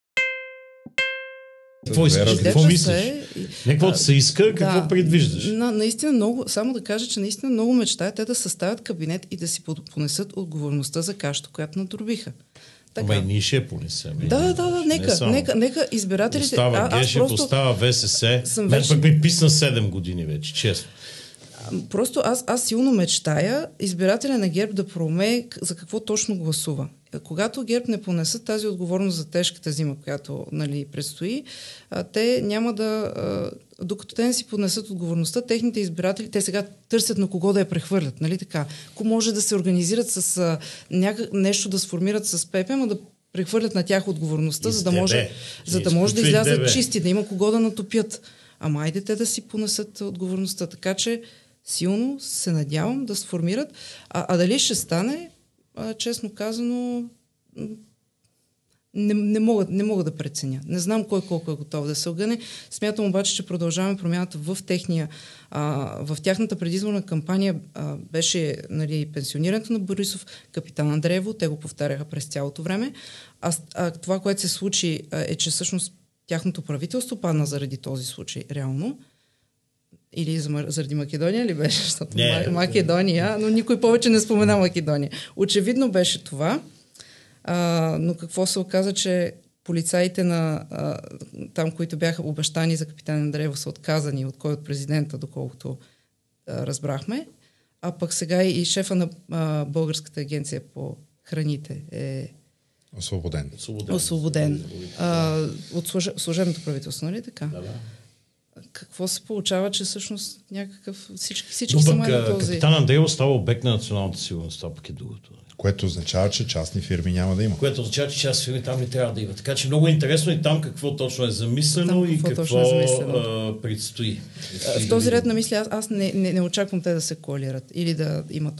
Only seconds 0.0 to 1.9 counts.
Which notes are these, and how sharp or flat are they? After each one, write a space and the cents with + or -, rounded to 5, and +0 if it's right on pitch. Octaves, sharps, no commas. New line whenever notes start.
C5 -10
C5 +10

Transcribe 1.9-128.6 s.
Какво искаш? Какво мислиш? Не каквото се иска, какво да, предвиждаш? На, наистина много, само да кажа, че наистина много мечтая те да съставят кабинет и да си понесат отговорността за кашата, която надробиха. Така. Ама и ние ще понесем. Да, да, да, нека, нека, нека избирателите... Остава а, Гешев, просто... остава ВСС. Съм Мен вече... пък ми писна 7 години вече, честно. Просто аз, аз силно мечтая избирателя на ГЕРБ да проумее за какво точно гласува. Когато ГЕРБ не понесат тази отговорност за тежката зима, която нали, предстои, те няма да... Докато те не си понесат отговорността, техните избиратели, те сега търсят на кого да я прехвърлят, нали така? Ако може да се организират с а, някак, нещо да сформират с ПП, но да прехвърлят на тях отговорността, за да може, за да, може да излязат чисти, да има кого да натопят. Ама айде те да си понесат отговорността. Така че силно се надявам да сформират. А, а дали ще стане, а, честно казано, не, не, мога, не мога да преценя. Не знам кой колко е готов да се огъне. Смятам обаче, че продължаваме промяната в, техния, а, в тяхната предизборна кампания а, беше нали, пенсионирането на Борисов, капитан Андреево, те го повтаряха през цялото време. А, а това, което се случи а, е, че всъщност тяхното правителство падна заради този случай реално. Или заради Македония ли беше? Защото не, Македония, но никой повече не спомена Македония. Очевидно беше това. А, но какво се оказа, че полицаите на а, там, които бяха обещани за капитан Андреево, са отказани от кой от президента, доколкото а, разбрахме. А пък сега и шефа на а, Българската агенция по храните е освободен. Освободен. освободен. А, от служебното правителство, нали така? Да, да какво се получава, че всъщност някакъв всички, всички са на този... Капитан Андреево става обект на националната сигурност, това пък е другото. Което означава, че частни фирми няма да има. Което означава, че частни фирми там не трябва да има. Така че много интересно и там какво точно е замислено там, и какво, какво е замислено. А, предстои. В този ред на мисли аз, аз не, не, не очаквам те да се коалират или да имат